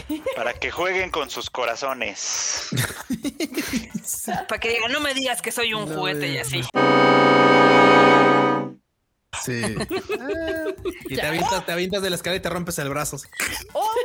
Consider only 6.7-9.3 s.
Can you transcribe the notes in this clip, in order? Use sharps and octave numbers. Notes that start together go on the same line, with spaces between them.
C#3 G3 B3 C4 D#4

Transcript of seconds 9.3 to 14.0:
Sí. y te avientas, te avientas de la escalera y te rompes el brazo. O